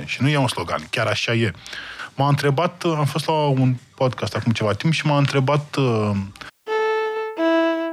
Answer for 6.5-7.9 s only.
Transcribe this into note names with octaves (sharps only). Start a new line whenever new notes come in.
A4
E4